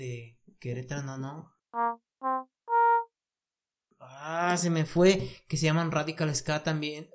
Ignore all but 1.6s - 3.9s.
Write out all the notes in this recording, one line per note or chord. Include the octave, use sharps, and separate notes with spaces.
A#3
C4
A#4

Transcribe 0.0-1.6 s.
De Querétaro, no, no.